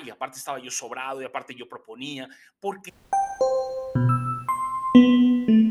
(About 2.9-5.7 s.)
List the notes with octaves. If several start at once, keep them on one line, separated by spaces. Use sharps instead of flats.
G5
C5
B2
E6
C6
B3
A3